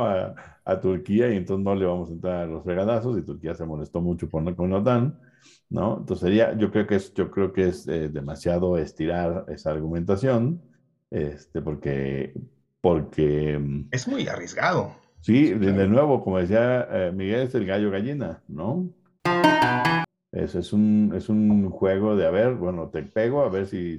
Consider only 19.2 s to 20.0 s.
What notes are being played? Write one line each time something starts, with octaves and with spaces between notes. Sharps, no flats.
F3
D#4
B2
E3